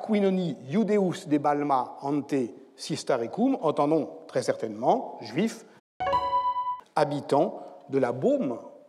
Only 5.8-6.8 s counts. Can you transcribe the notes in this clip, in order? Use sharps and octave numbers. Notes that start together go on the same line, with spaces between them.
F#5
C#5
B5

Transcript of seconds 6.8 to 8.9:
habitant de la Baume